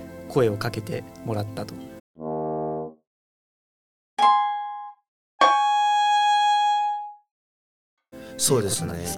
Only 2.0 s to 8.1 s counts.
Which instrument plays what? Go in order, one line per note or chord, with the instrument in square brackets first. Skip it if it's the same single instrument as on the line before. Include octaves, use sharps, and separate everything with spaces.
[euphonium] D#2
[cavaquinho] G#5 C6
[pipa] G5 C#6 [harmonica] G#5